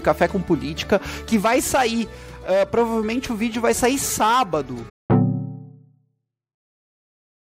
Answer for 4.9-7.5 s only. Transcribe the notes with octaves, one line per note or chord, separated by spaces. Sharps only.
A#2 D3 F#3 B3 C4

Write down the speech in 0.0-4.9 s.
Café com Política, que vai sair. Uh, provavelmente o vídeo vai sair sábado,